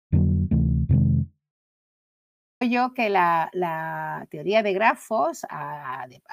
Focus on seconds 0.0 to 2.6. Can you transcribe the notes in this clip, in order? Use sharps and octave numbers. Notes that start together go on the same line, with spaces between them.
F2 D3 F#3 A#3
D2 C3 E3 A3
F2 C3 D#3 G#3